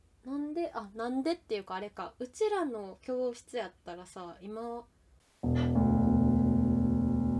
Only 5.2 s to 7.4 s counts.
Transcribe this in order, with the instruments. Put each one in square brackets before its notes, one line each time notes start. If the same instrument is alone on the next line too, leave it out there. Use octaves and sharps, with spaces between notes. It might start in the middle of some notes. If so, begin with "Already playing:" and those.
[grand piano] E1
D2
E1